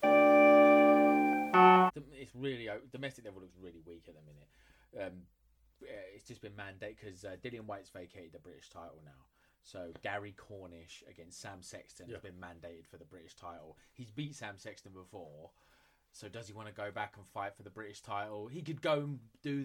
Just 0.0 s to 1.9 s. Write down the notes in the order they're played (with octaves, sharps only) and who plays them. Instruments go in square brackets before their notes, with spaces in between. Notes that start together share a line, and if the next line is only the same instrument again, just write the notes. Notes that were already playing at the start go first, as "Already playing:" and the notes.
[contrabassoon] D2 [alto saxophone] D5 [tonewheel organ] G5
[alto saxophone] F#3 [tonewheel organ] F#5 A5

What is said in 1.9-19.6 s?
It's really domestic level looks really weak at the minute. Um, it's just been mandated because uh, Dillian Whyte's vacated the British title now. So Gary Cornish against Sam Sexton Yeah. has been mandated for the British title. He's beat Sam Sexton before. So does he want to go back and fight for the British title? He could go and do.